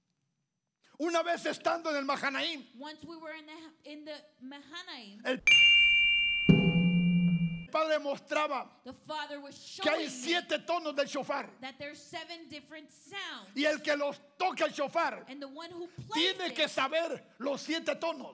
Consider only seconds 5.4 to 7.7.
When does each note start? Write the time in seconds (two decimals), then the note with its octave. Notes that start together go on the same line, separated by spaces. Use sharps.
5.47 D7 F7
6.49 E3 F3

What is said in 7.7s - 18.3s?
padre mostraba the father was que hay siete tonos del shofar. that there's seven different sounds, Y el que los toca el shofar and the one who plays tiene que saber los siete tonos.